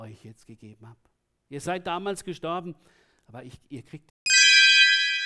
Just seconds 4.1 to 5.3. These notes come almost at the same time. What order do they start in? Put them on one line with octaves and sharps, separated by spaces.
D#7 G6 B6 G#6 D7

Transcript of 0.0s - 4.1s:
euch jetzt gegeben habe. Ihr seid damals gestorben, aber ich, ihr kriegt